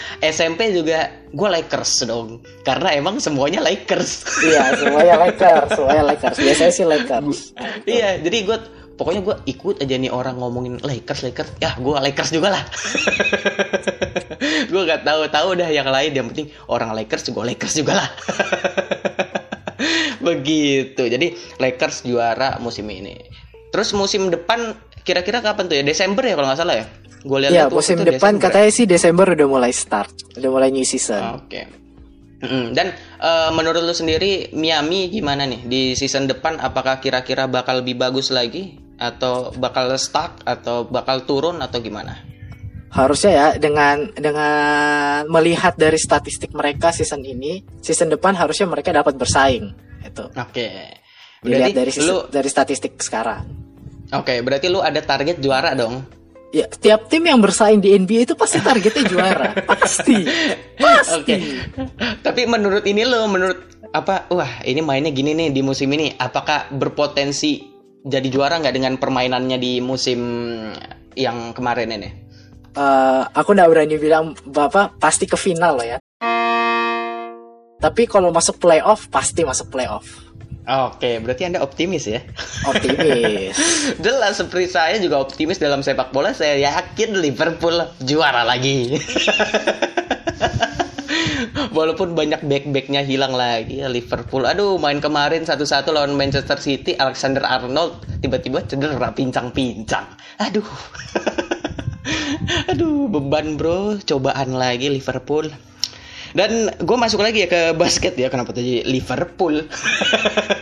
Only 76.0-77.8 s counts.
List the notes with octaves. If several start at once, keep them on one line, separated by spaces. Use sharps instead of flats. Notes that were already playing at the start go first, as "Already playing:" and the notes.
A#3 F4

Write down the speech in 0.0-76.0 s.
SMP juga gue Lakers dong. Karena emang semuanya Lakers. Iya, semuanya Lakers, semuanya Lakers. Biasanya sih Lakers. iya jadi gue pokoknya gue ikut aja nih orang ngomongin Lakers Lakers. Ya gue Lakers juga lah. Gue nggak tahu tahu dah yang lain. Yang penting orang Lakers gue Lakers juga lah. Begitu. Jadi Lakers juara musim ini. Terus musim depan kira-kira kapan tuh ya? Desember ya kalau nggak salah ya? Gue lihat Iya, musim depan katanya sih Desember udah mulai start, udah mulai new season. Oke. Mm, Dan eh, menurut lu sendiri Miami gimana nih di season depan? Apakah kira-kira bakal lebih bagus lagi atau bakal stuck atau bakal turun atau gimana? Harusnya ya dengan dengan melihat dari statistik mereka season ini, season depan harusnya mereka dapat bersaing. Itu. Oke. Dilihat Berarti dari season- lu dari statistik sekarang. Oke, berarti lu ada target juara dong. Ya, tiap tim yang bersaing di NBA itu pasti targetnya juara. Pasti. Pasti. Oke. Tapi menurut ini lo, menurut apa? Wah, ini mainnya gini nih di musim ini. Apakah berpotensi jadi juara nggak dengan permainannya di musim yang kemarin ini? Eh, aku nggak berani bilang bapak pasti ke final loh ya.